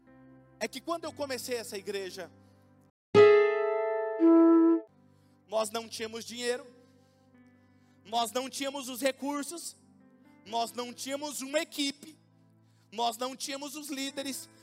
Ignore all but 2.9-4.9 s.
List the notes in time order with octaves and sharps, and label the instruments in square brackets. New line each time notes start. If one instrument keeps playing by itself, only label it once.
[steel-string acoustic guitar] G#4 A4 E5
[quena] E4